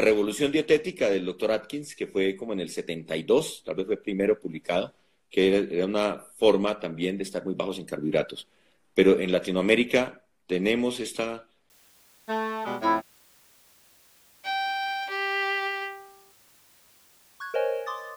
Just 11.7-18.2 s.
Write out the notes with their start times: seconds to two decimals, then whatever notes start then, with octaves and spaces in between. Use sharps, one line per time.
12.29 A3
12.66 B2 G3 G#3
12.82 F2 A2 E4
14.44 G5
15.10 G4
17.40 C#6 F#6 G#6
17.54 A#4 C5 C#5 D#5 G#5
17.86 C6 D6 D#6 A6